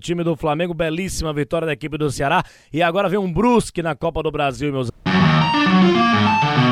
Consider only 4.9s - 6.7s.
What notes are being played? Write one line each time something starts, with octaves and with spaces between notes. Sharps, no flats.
F#2
D#2
A#5
D4
F#3
F4
A#3
G#2
A5
D3
B2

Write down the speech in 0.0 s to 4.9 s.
time do Flamengo, belíssima vitória da equipe do Ceará e agora vem um Brusque na Copa do Brasil, meus